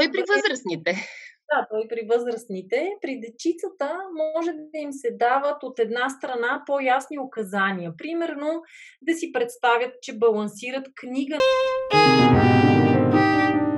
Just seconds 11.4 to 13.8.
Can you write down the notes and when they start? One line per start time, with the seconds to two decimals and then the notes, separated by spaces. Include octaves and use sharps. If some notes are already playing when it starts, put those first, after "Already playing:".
Already playing: C5
11.92 D#3 G#4
12.05 C3
12.19 B2
12.33 G#2 G4
12.43 B2
12.52 C3
12.62 D3
12.73 D#3
12.93 C4
13.13 D#4 G4
13.33 D4
13.54 D4